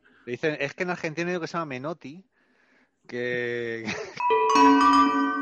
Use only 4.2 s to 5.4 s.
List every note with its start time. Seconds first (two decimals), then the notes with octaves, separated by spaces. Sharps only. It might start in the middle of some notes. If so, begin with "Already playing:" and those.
Already playing: B5
4.30 A4
4.50 C#6
4.55 C#4 B5
4.81 C#4 D6
4.93 D6
5.06 C#4